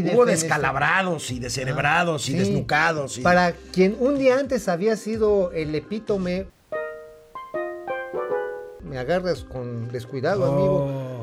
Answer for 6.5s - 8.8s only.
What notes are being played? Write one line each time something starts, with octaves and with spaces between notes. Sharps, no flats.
A#4 D#5
C6
F4 D#5
C5 G5
F#4 A4 B4 D5
G#4 B4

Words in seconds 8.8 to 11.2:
me agarras con descuidado, Oh, amigo.